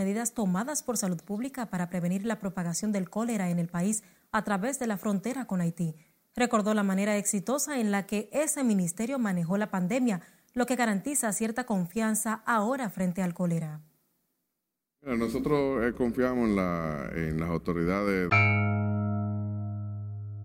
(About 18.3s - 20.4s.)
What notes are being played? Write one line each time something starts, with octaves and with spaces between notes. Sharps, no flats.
G#2 F5 E6 C#7 D7